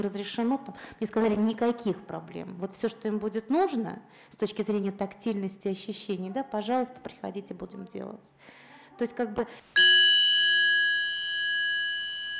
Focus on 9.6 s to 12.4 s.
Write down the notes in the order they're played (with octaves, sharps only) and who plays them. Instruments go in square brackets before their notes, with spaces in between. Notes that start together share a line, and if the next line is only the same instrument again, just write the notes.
[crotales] G#6 F#7 G7